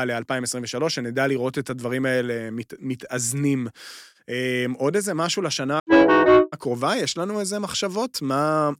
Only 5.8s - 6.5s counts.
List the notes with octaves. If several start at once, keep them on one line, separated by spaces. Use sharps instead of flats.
G#2 E3 C#4 E4
D#4 F#4
D#4 F#4